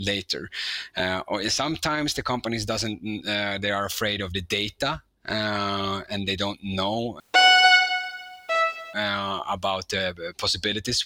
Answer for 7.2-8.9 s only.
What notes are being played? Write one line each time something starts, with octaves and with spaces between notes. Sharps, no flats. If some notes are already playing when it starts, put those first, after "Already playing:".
F#5
E5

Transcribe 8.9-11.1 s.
uh, about the possibilities